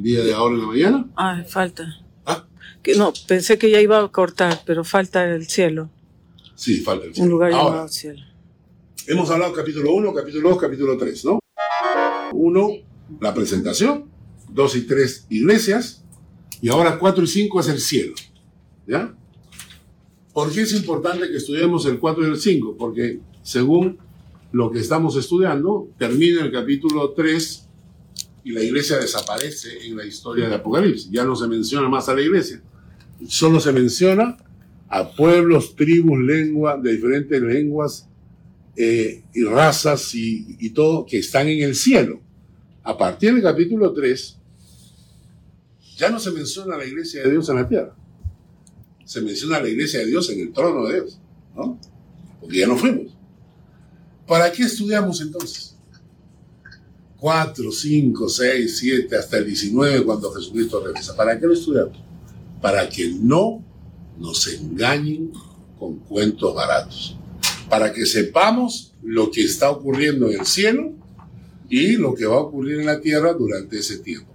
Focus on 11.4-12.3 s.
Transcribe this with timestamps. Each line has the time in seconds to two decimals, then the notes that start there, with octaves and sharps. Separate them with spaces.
11.58 D#5 F5 G#5
11.70 F5 G#5 A5 B5 D6 E6
11.82 F4 F#4 D#5 C#6 G6
11.95 D4 F4 A#4 B4 C#5 D5
12.12 C#6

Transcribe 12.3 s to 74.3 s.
1, la presentación, 2 y 3, iglesias, y ahora 4 y 5 es el cielo. ¿Ya? ¿Por qué es importante que estudiemos el 4 y el 5? Porque según lo que estamos estudiando, termina el capítulo 3 y la iglesia desaparece en la historia de Apocalipsis. Ya no se menciona más a la iglesia. Solo se menciona a pueblos, tribus, lenguas, de diferentes lenguas eh, y razas y, todo que están en el cielo. A partir del capítulo 3, ya no se menciona a la iglesia de Dios en la tierra. Se menciona a la iglesia de Dios en el trono de Dios, ¿no? Porque ya no fuimos. ¿Para qué estudiamos entonces? 4, 5, 6, 7, hasta el 19 cuando Jesucristo regresa. ¿Para qué lo estudiamos? Para que no nos engañen con cuentos baratos. Para que sepamos lo que está ocurriendo en el cielo y lo que va a ocurrir en la tierra durante ese tiempo.